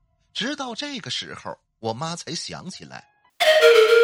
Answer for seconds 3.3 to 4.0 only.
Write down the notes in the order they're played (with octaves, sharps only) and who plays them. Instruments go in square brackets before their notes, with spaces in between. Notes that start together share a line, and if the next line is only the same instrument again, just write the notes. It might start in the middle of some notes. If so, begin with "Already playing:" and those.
[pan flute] F5
D#5
A#4
A4
A#4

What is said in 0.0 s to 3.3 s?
直到这个时候，我妈才想起来，